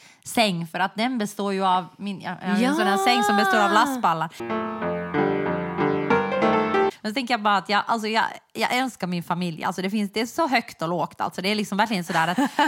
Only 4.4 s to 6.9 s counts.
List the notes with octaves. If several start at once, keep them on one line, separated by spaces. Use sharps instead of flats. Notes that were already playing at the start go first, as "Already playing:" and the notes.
Already playing: A#2
A3
F2
D3 G3
F2
D3 G3
G2 A#4
C5
D#3 A3
A4
G4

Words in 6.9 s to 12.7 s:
Men så tänker jag bara att jag, alltså jag, jag älskar min familj. Alltså det, finns, det är så högt och lågt. Alltså det är liksom verkligen sådär att,